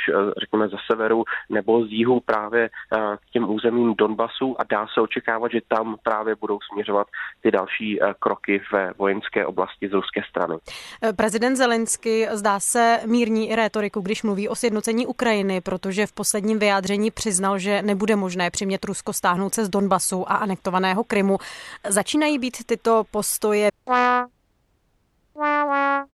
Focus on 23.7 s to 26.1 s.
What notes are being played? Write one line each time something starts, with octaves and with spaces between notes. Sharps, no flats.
B3
D4
C#4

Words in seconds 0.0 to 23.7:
eh, řekněme ze severu nebo z jihu právě eh, k těm územím Donbasu a dá se očekávat, že tam právě budou směřovat ty další eh, kroky ve vojenské oblasti z ruské strany. Prezident Zelensky zdá se mírní rétoriku, když mluví o sjednocení Ukrajiny, protože v posledním vyjádření přiznal, že nebude možné přimět Rusko stáhnout se z Donbasu a anektovaného Krymu. Začínají být tyto postoje